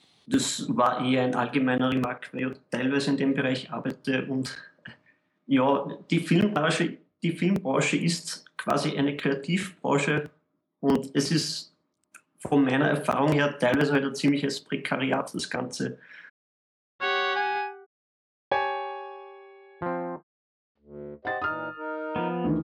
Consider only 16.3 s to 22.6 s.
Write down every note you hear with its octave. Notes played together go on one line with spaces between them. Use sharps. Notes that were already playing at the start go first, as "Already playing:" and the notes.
G4 C#5 F#5
G#5
G4 C#5 G#5 A5
F3 C4
D2
G4 C5 D#5 F#5 A6
A#2 E3 D#4 D#6 F6
D#4 A#4
F3 B3
D2 D#3 E3